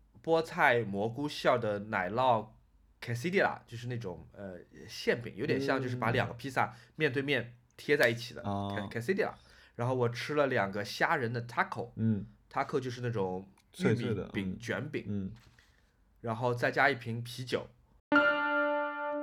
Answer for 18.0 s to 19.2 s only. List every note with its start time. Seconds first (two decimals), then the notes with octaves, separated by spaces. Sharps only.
18.12 D4 F6